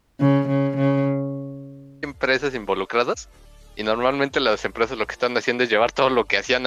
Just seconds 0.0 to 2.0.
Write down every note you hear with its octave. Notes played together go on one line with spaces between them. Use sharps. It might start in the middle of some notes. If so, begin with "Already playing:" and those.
C#3
C#3
C#3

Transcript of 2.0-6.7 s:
empresas involucradas? Y normalmente las empresas lo que están haciendo es llevar todo lo que hacían